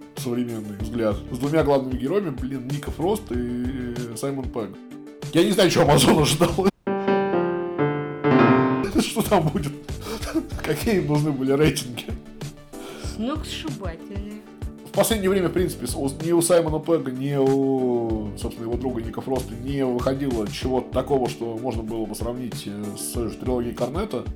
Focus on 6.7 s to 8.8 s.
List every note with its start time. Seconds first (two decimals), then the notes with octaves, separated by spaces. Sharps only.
6.87 G3
7.08 G3
7.33 F3
7.79 D3
8.24 D3
8.31 C3
8.39 A#2
8.47 C3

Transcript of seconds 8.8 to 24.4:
что там будет. Какие нужны были рейтинги. Сногсшибательные. Последнее время, в принципе, ни у Саймона Пегга, ни у, собственно, его друга Ника Фроста не выходило чего-то такого, что можно было бы сравнить с трилогией Корнета.